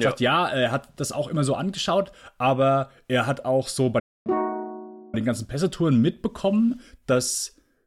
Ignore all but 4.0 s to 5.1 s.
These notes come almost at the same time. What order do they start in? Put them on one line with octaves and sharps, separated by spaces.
A3 F#4 D#4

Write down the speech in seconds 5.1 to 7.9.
den ganzen Pässetouren mitbekommen, dass